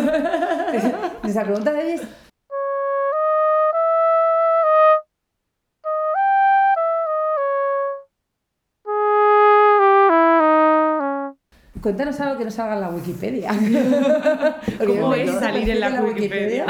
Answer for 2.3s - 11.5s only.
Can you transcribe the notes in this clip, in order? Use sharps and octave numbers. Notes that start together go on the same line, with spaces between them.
C#5
D#5
E5
D#5
D#5
G5
E5
D#5
C#5
G#4
G4
E4
D#4
C#4